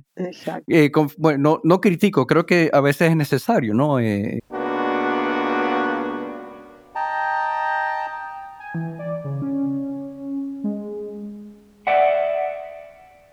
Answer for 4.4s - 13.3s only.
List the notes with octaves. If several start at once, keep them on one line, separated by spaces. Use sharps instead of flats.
C#2 A#3 B3 D4 F#4
D#5 G5 A5 A#5
G#5
E3
D5
C#3
C#4
G#3
D5 E5 F#5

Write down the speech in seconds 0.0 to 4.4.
Exacto. Eh, bueno, no, critico, creo que a veces es necesario, ¿no?